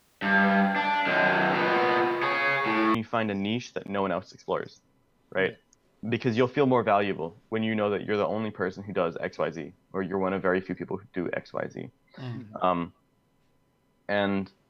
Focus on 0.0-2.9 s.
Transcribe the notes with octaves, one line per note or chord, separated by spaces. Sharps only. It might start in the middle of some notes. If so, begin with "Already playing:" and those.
G2
D4
F#2 D#3
A#2 B3
G#4 C#5
A2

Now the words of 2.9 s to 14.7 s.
you find a niche that no one else explores, right? Because you'll feel more valuable when you know that you're the only person who does X Y Z, or you're one of very few people who do X Y Z. Mm. Um, and